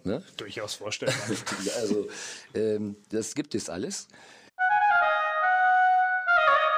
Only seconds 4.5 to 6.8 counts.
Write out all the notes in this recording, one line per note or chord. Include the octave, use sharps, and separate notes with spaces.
F#5
G#5
G#5
F5
D#5
F#5
F5
D#5
C#5
D#5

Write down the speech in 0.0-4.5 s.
Ne? Durchaus vorstellbar. also ähm, das gibt es alles.